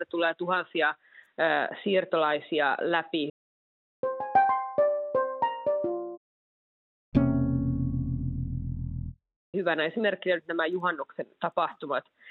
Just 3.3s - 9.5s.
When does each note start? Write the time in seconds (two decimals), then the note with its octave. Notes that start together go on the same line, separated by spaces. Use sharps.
4.03 C5
4.20 G#5
4.35 G5
4.49 C6
4.78 D5
5.15 C5
5.42 A#5
5.67 D5
5.84 F4
7.15 E1 C3 A#3 C#4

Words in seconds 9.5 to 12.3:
Hyvänä esimerkkinä nyt nämä juhannuksen tapahtumat.